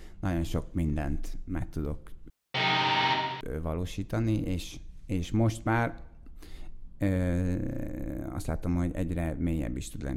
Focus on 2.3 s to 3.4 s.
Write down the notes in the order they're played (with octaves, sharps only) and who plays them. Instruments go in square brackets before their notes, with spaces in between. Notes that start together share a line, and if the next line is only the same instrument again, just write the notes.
[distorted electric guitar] C3 D#4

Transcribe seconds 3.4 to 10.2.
valósítani, és, és most már ö, azt látom, hogy egyre mélyebb is tud lenni.